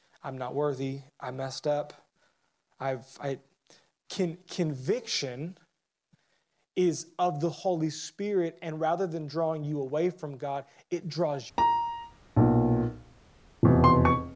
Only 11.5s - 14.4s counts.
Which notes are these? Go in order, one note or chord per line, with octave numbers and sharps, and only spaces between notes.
A#5
B1 A#2
F1 E2 B2
C6
C#6